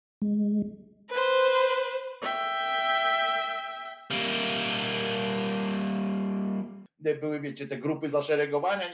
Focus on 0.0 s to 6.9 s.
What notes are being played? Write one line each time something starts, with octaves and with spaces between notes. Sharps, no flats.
G#3
B4 C5
E5 G5
G3 A#3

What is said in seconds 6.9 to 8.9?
były, wiecie, te grupy zaszeregowania,